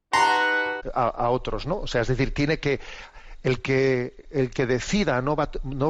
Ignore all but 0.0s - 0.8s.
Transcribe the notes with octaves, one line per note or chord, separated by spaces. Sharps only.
D#4 F#4 G4 B4 A5 A#5 C6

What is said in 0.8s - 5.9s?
a, a, otros, ¿no? O sea, es decir, tiene que el que, el que decida no, no